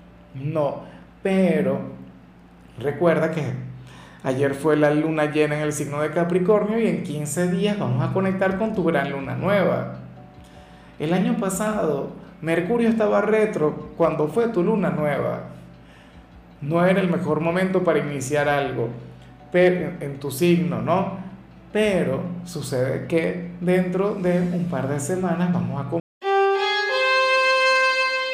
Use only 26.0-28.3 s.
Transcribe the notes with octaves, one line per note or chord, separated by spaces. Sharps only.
G4
G#4
C5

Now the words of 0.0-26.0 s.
no, pero recuerda que Ayer fue la luna llena en el signo de Capricornio y en 15 días vamos a conectar con tu gran luna nueva. El año pasado, Mercurio estaba retro cuando fue tu luna nueva. No era el mejor momento para iniciar algo en tu signo, ¿no? Pero sucede que dentro de un par de semanas vamos